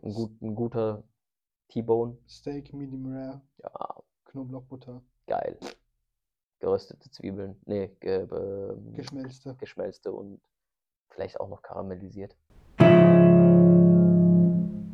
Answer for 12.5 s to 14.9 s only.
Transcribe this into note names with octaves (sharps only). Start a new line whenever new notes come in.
G#2 C#3 F3 C#4 E4